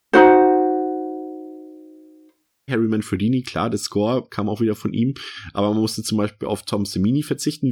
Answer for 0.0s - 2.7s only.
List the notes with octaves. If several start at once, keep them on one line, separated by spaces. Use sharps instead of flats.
D#4 F#4 C5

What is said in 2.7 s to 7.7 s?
Harry Manfredini, klar, der Score kam auch wieder von ihm, aber man musste zum Beispiel auf Tom Semini verzichten.